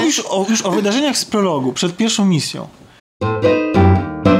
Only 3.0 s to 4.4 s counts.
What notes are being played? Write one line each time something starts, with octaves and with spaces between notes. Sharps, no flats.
A2 C5
D#4 B4 C5 D5 D#5
F#2 E4 G4
D#2
F#3 D4 B4 C5 D#5 E5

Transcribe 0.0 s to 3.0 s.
Już o, już o wydarzeniach z prologu, przed pierwszą misją.